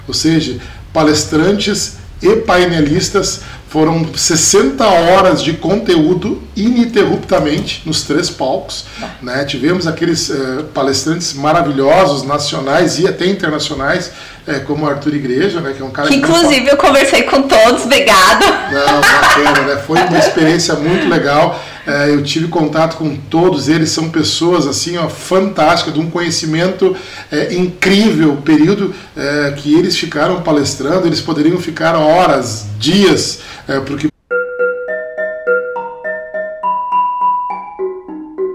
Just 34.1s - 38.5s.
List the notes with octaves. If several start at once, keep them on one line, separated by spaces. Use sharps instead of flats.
B4
B4
D#5
D#5
B4
A#5
D#5
D#5
B5
B5
B5
G#5
F#4
D#4
F#4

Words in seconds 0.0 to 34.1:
ou seja, palestrantes e painelistas. Foram 60 horas de conteúdo ininterruptamente nos três palcos. Né? Tivemos aqueles uh, palestrantes maravilhosos, nacionais e até internacionais, uh, como o Arthur Igreja, né? que é um cara que. Inclusive, eu conversei com todos, obrigado. Não, bacana, né? Foi uma experiência muito legal. É, eu tive contato com todos eles, são pessoas assim, ó, fantásticas, de um conhecimento é, incrível. O período é, que eles ficaram palestrando, eles poderiam ficar horas, dias, é, porque o